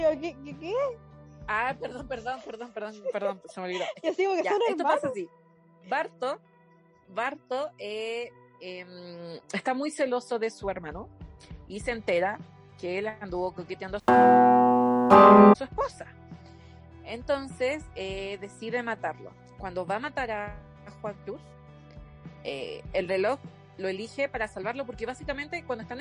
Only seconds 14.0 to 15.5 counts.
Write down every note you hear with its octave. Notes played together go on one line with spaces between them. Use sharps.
B2
G3 G#3 G4 A5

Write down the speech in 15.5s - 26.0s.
su esposa. Entonces eh, decide matarlo. Cuando va a matar a, a Juan Cruz, eh, el reloj lo elige para salvarlo porque básicamente cuando están